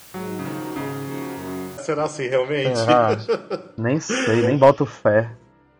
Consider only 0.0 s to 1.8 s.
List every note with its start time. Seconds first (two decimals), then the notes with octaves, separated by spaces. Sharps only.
0.14 G#2 F#3
0.39 C#3
0.45 D#3 F3 A#3 D#4 F#4
0.76 G#2 C#3
1.07 F3 A#3 D#4 F#4
1.37 F#2